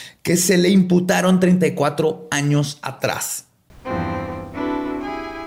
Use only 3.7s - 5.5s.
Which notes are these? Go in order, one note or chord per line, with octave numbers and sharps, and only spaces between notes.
E2 G2 E3 F3 C4
C4 D4 E4 F#4 A4 B4
E4 G4 G#4 G#5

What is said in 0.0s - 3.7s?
que se le imputaron 34 años atrás.